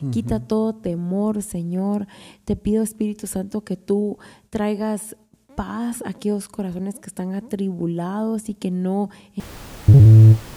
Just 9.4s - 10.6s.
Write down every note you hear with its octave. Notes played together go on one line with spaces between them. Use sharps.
G#2
C#3
G#2
A2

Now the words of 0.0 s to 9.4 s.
Quita todo temor Señor. Te pido Espíritu Santo que tú traigas paz a aquellos corazones que están atribulados y que no,